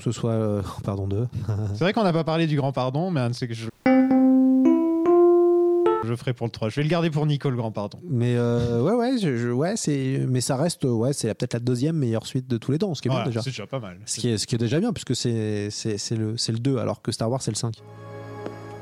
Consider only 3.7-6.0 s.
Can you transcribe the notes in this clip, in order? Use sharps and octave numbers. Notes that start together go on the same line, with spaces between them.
C4
C4
E4
F4
A4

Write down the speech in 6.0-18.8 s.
le ferai pour le 3. Je vais le garder pour Nico, le Grand Pardon. Mais euh, ouais ouais, je, je- ouais c'est mais ça reste ouais c'est peut-être la deuxième meilleure suite de tous les temps, ce qui est Voilà, bien déjà. C'est déjà pas mal. Ce qui est ce qui est déjà bien puisque c'est c'est c'est le c'est le 2 alors que Star Wars c'est le 5.